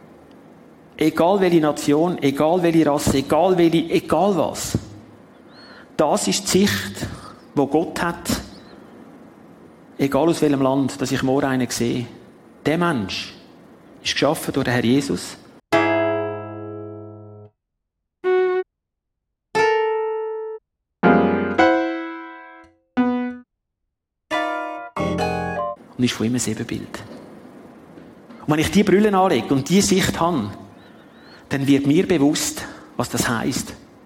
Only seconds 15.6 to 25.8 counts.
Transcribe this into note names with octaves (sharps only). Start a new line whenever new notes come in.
G#2 E4 G#4
F#4
A4 A#4
F#2 F3 G3 G#3 B3
E4 C5 F#5
B3
D#4 F4 B4 D5
F1 F2 G#2 G3 C#6
C4 G#4 A#4 D#5 F#5 G#5 D#6
D5 F5 C6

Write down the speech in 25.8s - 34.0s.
und ist von ihm ein Ebenbild. Und wenn ich diese Brille anlege und diese Sicht habe, dann wird mir bewusst, was das heißt.